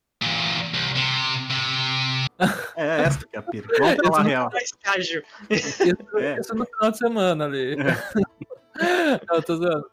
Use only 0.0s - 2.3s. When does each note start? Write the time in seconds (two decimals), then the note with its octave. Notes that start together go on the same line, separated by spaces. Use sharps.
0.22 E2 A#2
0.74 C2
0.96 C3
1.51 C3